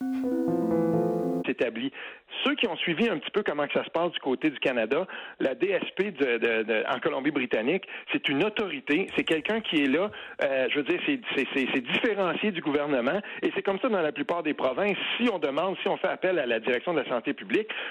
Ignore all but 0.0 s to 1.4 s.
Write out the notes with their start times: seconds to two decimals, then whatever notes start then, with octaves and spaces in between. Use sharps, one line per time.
0.01 C4
0.24 B3
0.32 E4
0.48 F3
0.62 A3
0.71 E3
0.93 F3 A4
1.23 C4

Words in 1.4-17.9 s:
s'établit. Ceux qui ont suivi un petit peu comment que ça se passe du côté du Canada, la DSP de, de, de en Colombie-Britannique, c'est une autorité, c'est quelqu'un qui est là. Euh, je veux dire, c'est différencié du gouvernement, et c'est comme ça dans la plupart des provinces. Si on demande, si on fait appel à la direction de la santé publique,